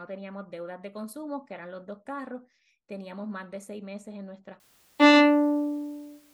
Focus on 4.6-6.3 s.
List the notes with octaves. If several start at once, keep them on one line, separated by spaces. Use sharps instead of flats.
D4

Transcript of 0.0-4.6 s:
no teníamos deudas de consumo, que eran los dos carros, teníamos más de seis meses en nuestras